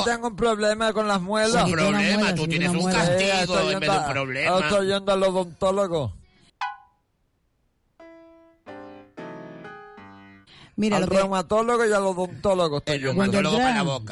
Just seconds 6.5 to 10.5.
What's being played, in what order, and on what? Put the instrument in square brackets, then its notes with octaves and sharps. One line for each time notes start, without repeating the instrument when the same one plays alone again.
[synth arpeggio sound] G5 G#5 B5 C6 F#6
[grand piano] E4
G#2 C4 D4 G4
C3 E3 F#3 A3 D#4 A4
G#4 G5 D#6 F#6
G2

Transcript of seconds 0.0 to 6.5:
tengo un problema con las muelas. Un Sí, una problema, muela, tú sí, tienes tiene un muela. Castigo estoy en vez de un problema. Estoy yendo al odontólogo.